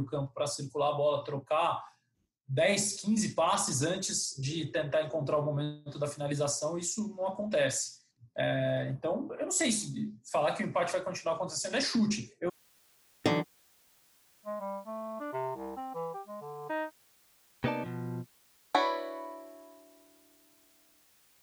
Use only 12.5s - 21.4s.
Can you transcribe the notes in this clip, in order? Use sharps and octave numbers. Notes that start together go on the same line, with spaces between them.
D3 E3 F#3 D#4
G#3
G3
A3
D4
C3
C2
C4
E3
G4
G#3
D3
D#4
C3 A#3 B3 D#4 D5 A5
B2 F3
D4 E4 F#4 B4 C#5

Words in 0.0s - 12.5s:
campo para circular a bola, trocar 10, 15 passes antes de tentar encontrar o momento da finalização, isso não acontece. É, então, eu não sei se falar que o empate vai continuar acontecendo é chute. Eu